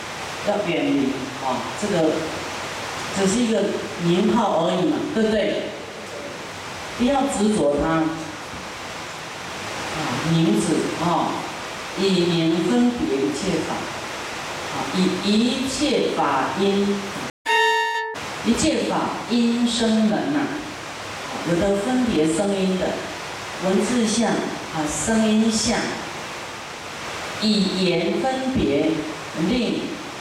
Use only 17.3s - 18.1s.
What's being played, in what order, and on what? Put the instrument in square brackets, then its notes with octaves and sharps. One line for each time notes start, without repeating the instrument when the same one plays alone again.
[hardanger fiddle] A4 A#5